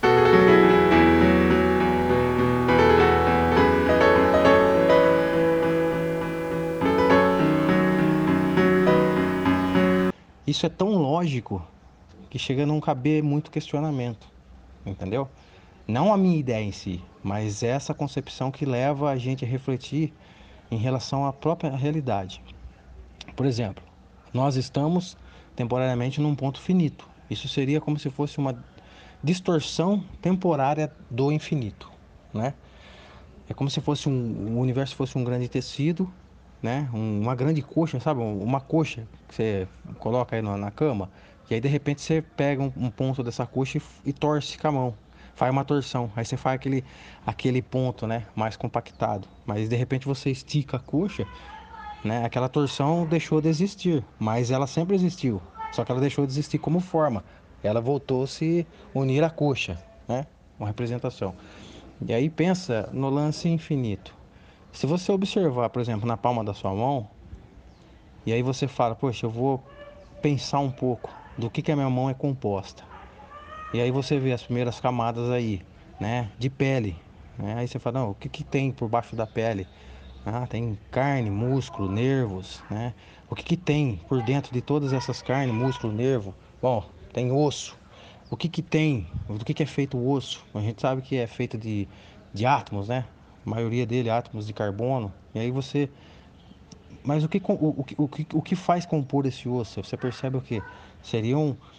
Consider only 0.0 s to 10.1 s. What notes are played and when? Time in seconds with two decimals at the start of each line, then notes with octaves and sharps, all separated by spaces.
0.03 B2 F#4 A4
0.17 G#4
0.25 F#4 A4
0.33 F#3
0.39 A4
0.47 E4 G#4
0.62 E2
0.69 E4 G#4
0.91 E2 E4 G#4
1.21 F#3
1.50 F#3
1.80 E2
2.09 B2
2.38 B2
2.68 E2 B4
2.79 A4
2.89 G#4
2.98 E2 F#4 A4
3.27 E2
3.52 A4
3.56 F#2 G#4 B4
3.86 E3 D#5
4.01 A4 C#5
4.15 F#2
4.34 D#5
4.45 F#2 A4 C#5
4.75 E3
4.89 B4 D#5
5.03 E3
5.33 E3
5.62 E3
5.92 E3
6.21 E3
6.51 E3
6.81 F#2 A4
6.98 B4
7.10 F#2 A4 C#5
7.39 D#3
7.69 F#3
7.98 D#3
8.27 F#2
8.57 F#3
8.86 D#3 B4 D#5
9.16 F#2
9.45 F#2
9.75 F#3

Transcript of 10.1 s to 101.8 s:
isso é tão lógico que chega a não caber muito questionamento, entendeu? Não a minha ideia em si, mas essa concepção que leva a gente a refletir em relação à própria realidade. Por exemplo, nós estamos temporariamente num ponto finito. Isso seria como se fosse uma distorção temporária do infinito, né? É como se fosse um, o universo fosse um grande tecido, né? Um, uma grande coxa, sabe? Uma coxa que você coloca aí na, na cama, e aí de repente você pega um, um ponto dessa coxa e, e, torce com a mão, faz uma torção, aí você faz aquele, aquele ponto, né? Mais compactado, mas de repente você estica a coxa, né? Aquela torção deixou de existir, mas ela sempre existiu, só que ela deixou de existir como forma, ela voltou se unir à coxa, né? Uma representação. E aí pensa no lance infinito. Se você observar, por exemplo, na palma da sua mão, e aí você fala, poxa, eu vou pensar um pouco do que, que a minha mão é composta. E aí você vê as primeiras camadas aí, né? De pele. Né? Aí você fala, não, o que, que tem por baixo da pele? Ah, tem carne, músculo, nervos, né? O que, que tem por dentro de todas essas carnes, músculo, nervo? Bom, tem osso. O que que tem? Do que que é feito o osso? A gente sabe que é feito de, de átomos, né? A maioria dele átomos de carbono. E aí você mas o que, o, o, que, o que faz compor esse osso? Você percebe o que? Seria um,